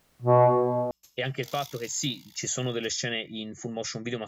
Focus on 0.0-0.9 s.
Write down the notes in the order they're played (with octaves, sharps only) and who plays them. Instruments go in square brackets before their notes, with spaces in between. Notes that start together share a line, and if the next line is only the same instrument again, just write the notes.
[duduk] B2